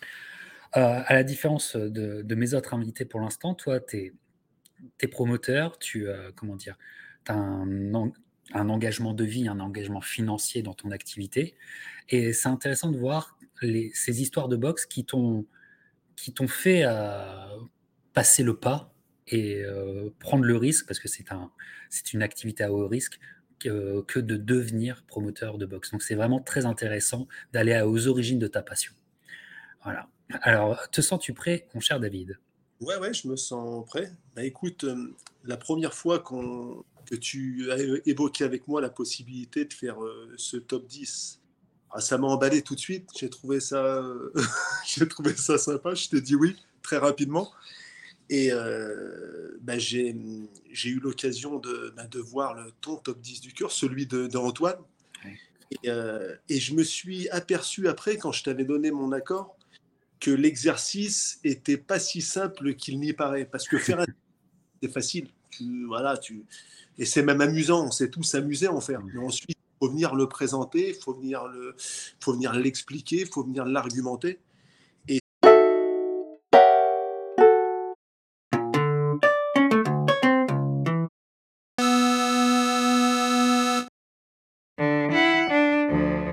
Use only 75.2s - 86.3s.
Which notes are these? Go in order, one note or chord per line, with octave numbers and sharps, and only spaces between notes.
D#4 F#4 A4 E5
G4 A#4 C#5 E5 F#5
F#4 A4
A#2
D3
D5
C#4
A3
D2
C#5
C4
C#2
E3
B3 E6
D3
E4 F#5
D4
D2 F3